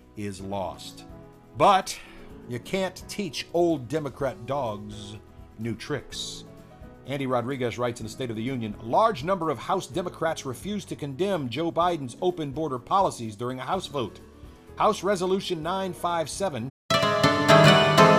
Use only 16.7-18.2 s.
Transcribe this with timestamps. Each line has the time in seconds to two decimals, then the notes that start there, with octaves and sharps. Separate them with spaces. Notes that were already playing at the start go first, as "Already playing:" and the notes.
16.90 D5 E5
17.02 G#3
17.23 D4 A4
17.48 D#3 G3 A3 E4 G#4 G5
17.64 G3 B4 D5 F#5
17.98 E3 G#3 C4 A4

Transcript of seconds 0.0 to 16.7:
is lost. But you can't teach old Democrat dogs new tricks. Andy Rodriguez writes in the State of the Union A large number of House Democrats refused to condemn Joe Biden's open border policies during a House vote. House Resolution 957,